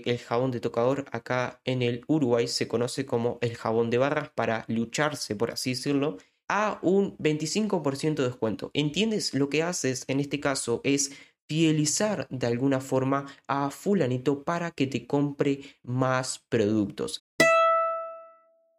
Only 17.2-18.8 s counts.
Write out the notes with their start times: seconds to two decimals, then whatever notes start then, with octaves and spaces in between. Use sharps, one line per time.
17.40 E5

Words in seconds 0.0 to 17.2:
el jabón de tocador acá en el Uruguay se conoce como el jabón de barras para lucharse, por así decirlo, a un 25% de descuento. ¿Entiendes? Lo que haces en este caso es fidelizar de alguna forma a fulanito para que te compre más productos.